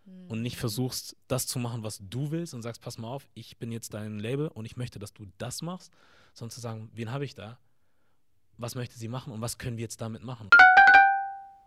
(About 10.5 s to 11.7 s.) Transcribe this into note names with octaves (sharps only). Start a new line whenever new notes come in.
F6
F#5 F#6
G5 G6
F#6
G5 G6